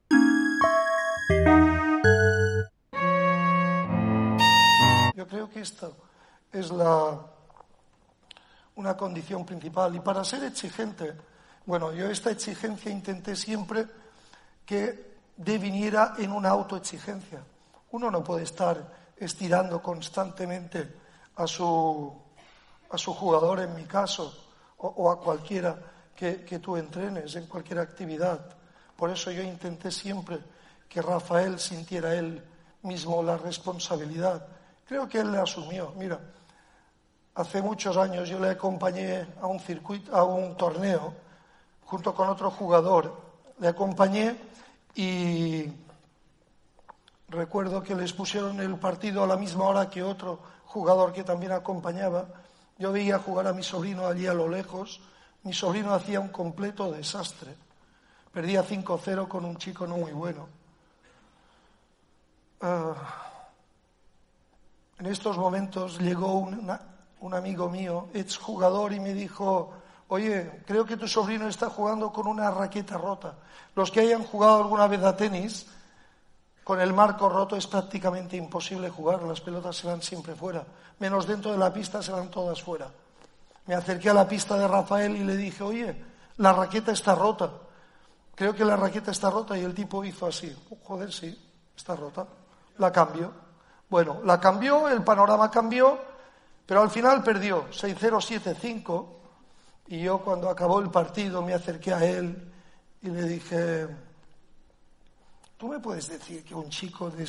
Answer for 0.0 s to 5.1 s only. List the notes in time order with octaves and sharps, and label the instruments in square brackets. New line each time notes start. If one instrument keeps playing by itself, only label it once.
[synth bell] A#3 C#4 D#4 [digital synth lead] G#6
[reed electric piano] E5 C#6 [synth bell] C6 A#6
[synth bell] A#6
[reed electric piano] E2 [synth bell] G4 D#5 C7
[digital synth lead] D#4 [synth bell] E5 F#5
[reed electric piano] G2 A4 G#6 [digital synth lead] F#6
[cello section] F3 C#5
F2 A2
[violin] A#5
[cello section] G2 B2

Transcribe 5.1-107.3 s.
Yo creo que esto es la, una condición principal. Y para ser exigente, bueno, yo esta exigencia intenté siempre que deviniera en una autoexigencia. Uno no puede estar estirando constantemente a su, a su jugador, en mi caso, o, a cualquiera que, que tú entrenes en cualquier actividad. Por eso yo intenté siempre que Rafael sintiera él mismo la responsabilidad. Creo que él le asumió. Mira, hace muchos años yo le acompañé a un circuito, a un torneo, junto con otro jugador. Le acompañé y recuerdo que les pusieron el partido a la misma hora que otro jugador que también acompañaba. Yo veía jugar a mi sobrino allí a lo lejos. Mi sobrino hacía un completo desastre. Perdía 5-0 con un chico no muy bueno. Ah, en estos momentos llegó un amigo mío, exjugador, y me dijo, oye, creo que tu sobrino está jugando con una raqueta rota. Los que hayan jugado alguna vez a tenis, con el marco roto es prácticamente imposible jugar, las pelotas se van siempre fuera, menos dentro de la pista se van todas fuera. Me acerqué a la pista de Rafael y le dije, oye, la raqueta está rota. Creo que la raqueta está rota y el tipo hizo así. joder, sí, está rota. La cambió. Bueno, la cambió, el panorama cambió, pero al final perdió 6-0, 7-5 y yo cuando acabó el partido me acerqué a él y le dije, tú me puedes decir que un chico,